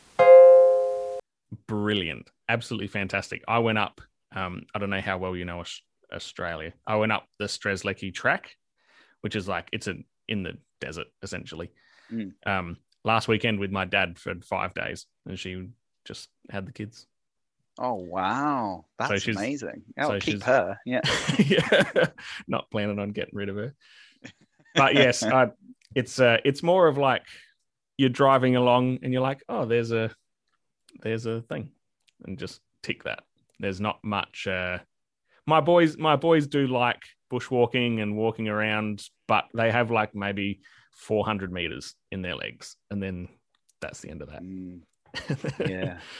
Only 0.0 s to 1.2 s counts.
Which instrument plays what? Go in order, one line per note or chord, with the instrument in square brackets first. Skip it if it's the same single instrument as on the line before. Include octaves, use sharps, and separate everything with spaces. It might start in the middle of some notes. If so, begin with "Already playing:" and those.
[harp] G#4 C5 F5